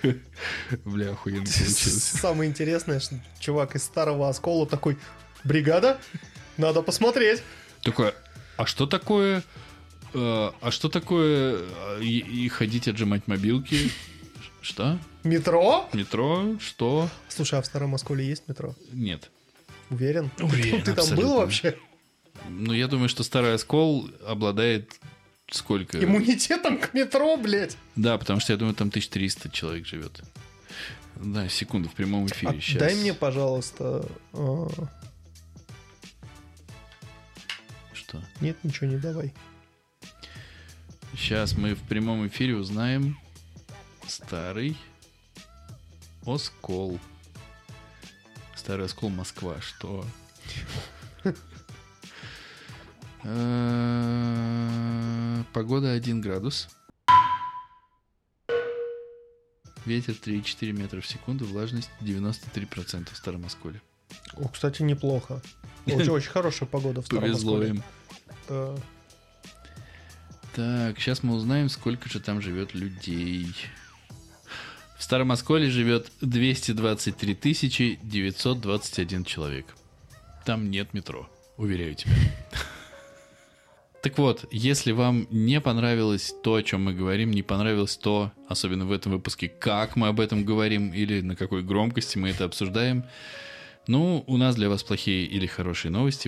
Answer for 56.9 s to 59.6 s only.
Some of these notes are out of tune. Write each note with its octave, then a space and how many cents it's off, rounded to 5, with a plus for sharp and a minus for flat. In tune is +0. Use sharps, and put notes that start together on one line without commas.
B5 +20
A#4 +30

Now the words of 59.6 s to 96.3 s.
Ветер 3,4 метра в секунду. Влажность 93% в Старом Осколе. О, кстати, неплохо. Очень, очень хорошая погода в старом Повезло осколе. им. Так, сейчас мы узнаем, сколько же там живет людей. В Старом Осколе живет 223 921 человек. Там нет метро, уверяю тебя. Так вот, если вам не понравилось то, о чем мы говорим, не понравилось то, особенно в этом выпуске, как мы об этом говорим или на какой громкости мы это обсуждаем, ну, у нас для вас плохие или хорошие новости.